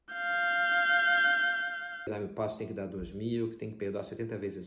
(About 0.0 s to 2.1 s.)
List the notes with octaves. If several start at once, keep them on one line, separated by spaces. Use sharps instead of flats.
F5 G6